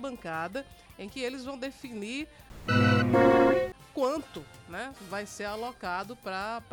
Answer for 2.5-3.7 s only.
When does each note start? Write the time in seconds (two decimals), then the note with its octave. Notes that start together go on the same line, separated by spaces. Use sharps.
2.68 G#2 B2 F3 B4 E6 F#6
3.13 A#3 C#4 F4 F#4 C5